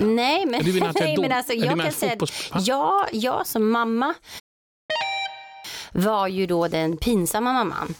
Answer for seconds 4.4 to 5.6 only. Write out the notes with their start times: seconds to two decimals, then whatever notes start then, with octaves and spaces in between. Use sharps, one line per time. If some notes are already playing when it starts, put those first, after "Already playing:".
4.90 D#5
4.96 A#5
5.01 G5